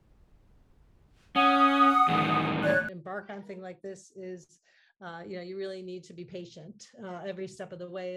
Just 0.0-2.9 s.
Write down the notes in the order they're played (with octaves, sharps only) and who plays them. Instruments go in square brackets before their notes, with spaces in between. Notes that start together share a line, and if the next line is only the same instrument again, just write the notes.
[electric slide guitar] C#4 [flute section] F#5 D#6
[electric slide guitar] E2 A2 D#3
[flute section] C#5 D5 F#6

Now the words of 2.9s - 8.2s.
embark on thing like this is uh, you know, you really need to be patient uh, every step of the way,